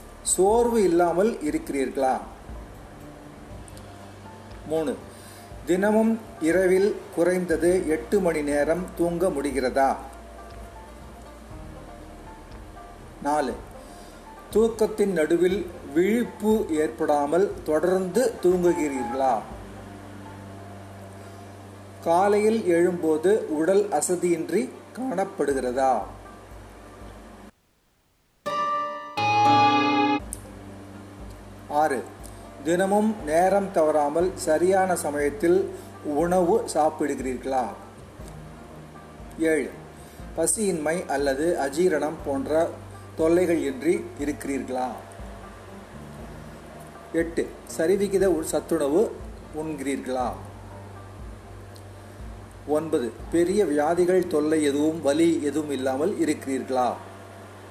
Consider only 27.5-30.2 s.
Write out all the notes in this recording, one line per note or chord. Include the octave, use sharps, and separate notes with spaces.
D5 A#5 B5
A2 G#4
C3 A#3 D4